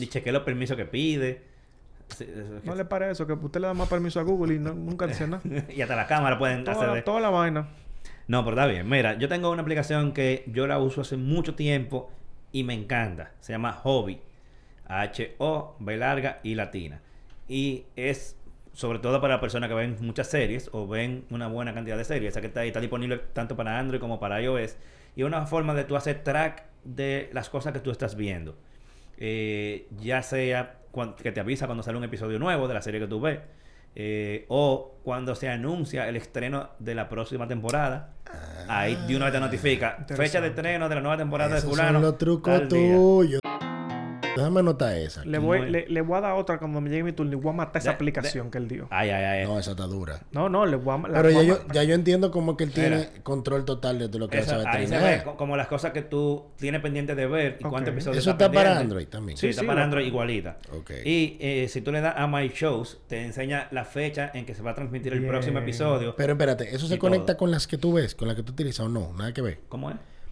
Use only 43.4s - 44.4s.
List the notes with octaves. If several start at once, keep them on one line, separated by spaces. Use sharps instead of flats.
D3 F4 G#4
E2 C4
B2
F4 A#4 C5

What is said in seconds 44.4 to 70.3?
Déjame anotar esa. Le voy, le, le voy a dar otra cuando me llegue mi turno y voy a matar esa De- aplicación que él dio. Ay, ay, ay. No, esa está dura. No, no, le voy a la Pero ya yo, ya yo entiendo cómo que él tiene control total de todo lo que Eso, hace ahí se ve como las cosas que tú tienes pendiente de ver y cuántos episodios Eso está para. Android también. Sí, Sí, está sí, para Android igualita. Ok. Y eh, si tú le das a My Shows, te enseña la fecha en que se va a transmitir el próximo episodio. Pero espérate, ¿eso se conecta con las que tú ves, con las que tú utilizas o no? Nada que ver. ¿Cómo es?